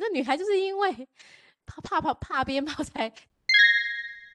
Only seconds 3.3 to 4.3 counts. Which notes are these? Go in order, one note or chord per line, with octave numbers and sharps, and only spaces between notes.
G#6 A#6 C7